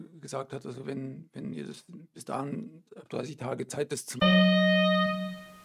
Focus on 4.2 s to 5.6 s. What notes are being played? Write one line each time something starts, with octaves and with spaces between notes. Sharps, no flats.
F#3 D#5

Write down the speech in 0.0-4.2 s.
gesagt hat, also wenn, wenn ihr das bis dahin habt 30 Tage Zeit, das zu